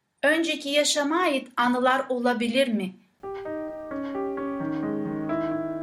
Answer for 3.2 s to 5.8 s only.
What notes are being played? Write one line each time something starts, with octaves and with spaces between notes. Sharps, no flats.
G4
D#4
D#4
C#4
G4
C#4
D#3
G#3
D#3
E4
E4